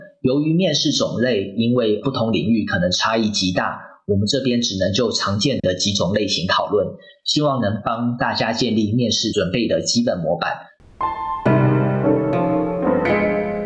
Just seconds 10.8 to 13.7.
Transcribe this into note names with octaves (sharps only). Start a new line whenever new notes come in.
A5 C6
G#2 C3 D#3 G3 B4
D#3 C#4 A4
F3
G2 B3 C4
G#3 C4 F4 B6 C#7 D7